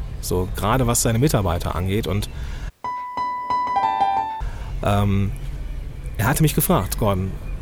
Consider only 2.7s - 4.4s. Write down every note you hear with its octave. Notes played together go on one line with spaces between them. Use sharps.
B5
B5
B5
B5
G5
A5
G5
A5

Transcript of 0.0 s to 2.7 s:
So gerade was seine Mitarbeiter angeht. Und